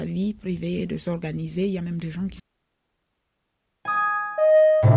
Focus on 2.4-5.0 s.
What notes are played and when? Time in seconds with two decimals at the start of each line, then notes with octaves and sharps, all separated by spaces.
3.85 G#5 D#6
4.38 D#5
4.83 A2 C3 D4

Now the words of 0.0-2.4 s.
vie privée, de s'organiser. Il y a même des gens qui